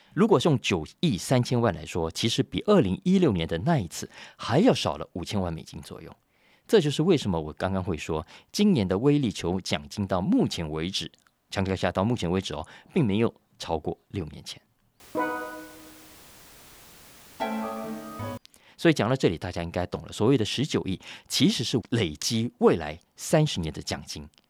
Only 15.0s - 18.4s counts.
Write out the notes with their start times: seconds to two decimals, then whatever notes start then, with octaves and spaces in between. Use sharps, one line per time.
15.15 D#4 B4 F#5
17.40 A3 C#4 C5 E5 G5 A5
17.62 C#5 D6 D#6
17.84 D#3
18.19 G#2 B3 C#5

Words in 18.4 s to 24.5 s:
所以讲到这里，大家应该懂了，所谓的十九亿其实是累积未来三十年的奖金，